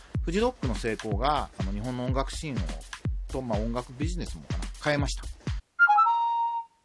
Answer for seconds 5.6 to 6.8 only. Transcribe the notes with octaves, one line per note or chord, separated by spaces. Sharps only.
F6
G#5
E6
A#5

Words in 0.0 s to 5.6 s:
フジロックの成功が、あの日本の音楽シーンを、と、まあ音楽ビジネスもかな、変えました。